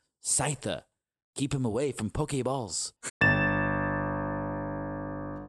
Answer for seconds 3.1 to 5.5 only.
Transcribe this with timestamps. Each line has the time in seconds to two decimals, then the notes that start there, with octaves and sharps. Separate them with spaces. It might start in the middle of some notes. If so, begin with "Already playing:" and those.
3.21 G1 A6 E7